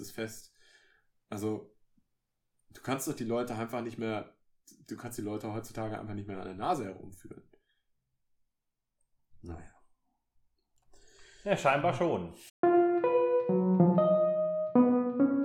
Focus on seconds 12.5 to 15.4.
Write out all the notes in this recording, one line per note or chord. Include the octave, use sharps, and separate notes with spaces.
F4
B4
F#3
F3
D#5
B3
C#4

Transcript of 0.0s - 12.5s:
es fest. Also, du kannst doch die Leute einfach nicht mehr, du kannst die Leute heutzutage einfach nicht mehr an der Nase herumführen. Naja. Ja, scheinbar schon.